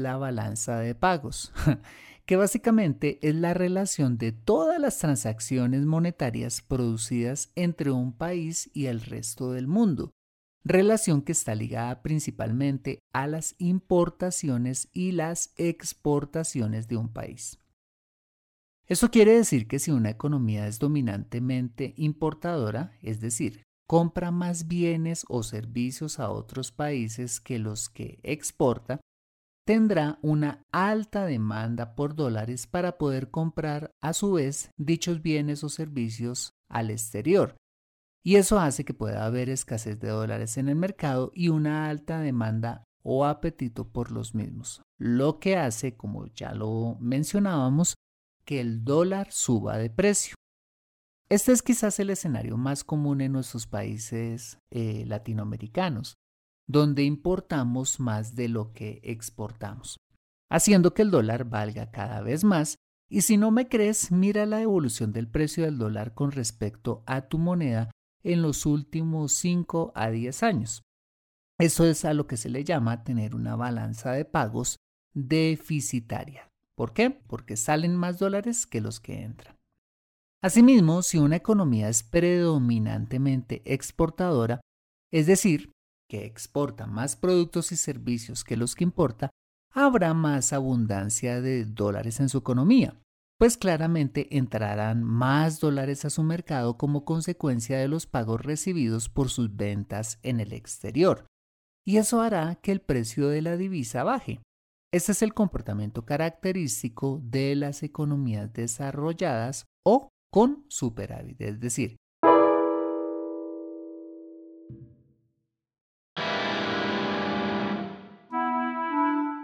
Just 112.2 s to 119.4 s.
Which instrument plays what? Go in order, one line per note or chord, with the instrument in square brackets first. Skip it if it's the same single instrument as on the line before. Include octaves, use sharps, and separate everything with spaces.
[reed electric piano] E4 G#4 A#4 B4 D5
[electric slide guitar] E3 G3 G#3 A#3 D4 E4
[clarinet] B3 [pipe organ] E4
[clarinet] D4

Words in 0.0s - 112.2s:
la balanza de pagos, que básicamente es la relación de todas las transacciones monetarias producidas entre un país y el resto del mundo, relación que está ligada principalmente a las importaciones y las exportaciones de un país. Eso quiere decir que si una economía es dominantemente importadora, es decir, compra más bienes o servicios a otros países que los que exporta, tendrá una alta demanda por dólares para poder comprar a su vez dichos bienes o servicios al exterior, y eso hace que pueda haber escasez de dólares en el mercado y una alta demanda o apetito por los mismos, lo que hace, como ya lo mencionábamos, que el dólar suba de precio. Este es quizás el escenario más común en nuestros países eh, latinoamericanos, donde importamos más de lo que exportamos, haciendo que el dólar valga cada vez más. Y si no me crees, mira la evolución del precio del dólar con respecto a tu moneda en los últimos 5 a 10 años. Eso es a lo que se le llama tener una balanza de pagos deficitaria. ¿Por qué? Porque salen más dólares que los que entran. Asimismo, si una economía es predominantemente exportadora, es decir, que exporta más productos y servicios que los que importa, habrá más abundancia de dólares en su economía pues claramente entrarán más dólares a su mercado como consecuencia de los pagos recibidos por sus ventas en el exterior. Y eso hará que el precio de la divisa baje. Este es el comportamiento característico de las economías desarrolladas o con superávit, es decir,